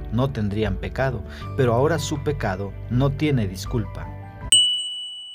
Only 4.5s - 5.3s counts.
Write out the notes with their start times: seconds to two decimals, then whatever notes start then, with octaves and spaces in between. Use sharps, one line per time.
4.52 F#7